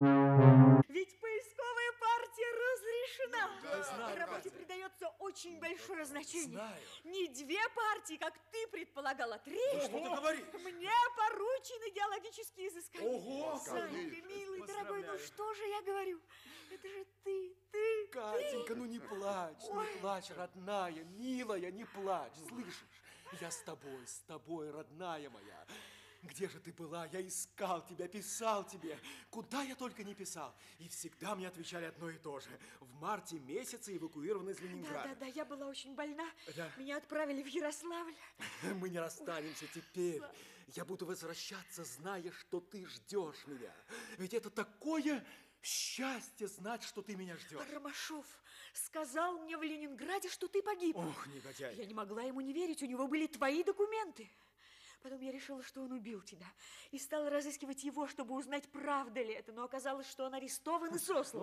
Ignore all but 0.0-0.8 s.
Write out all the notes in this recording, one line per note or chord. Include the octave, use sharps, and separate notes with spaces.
C#3
C3